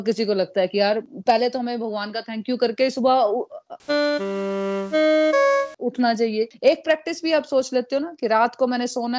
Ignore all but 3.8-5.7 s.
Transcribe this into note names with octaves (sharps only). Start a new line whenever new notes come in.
D4
G3
D#4
C#5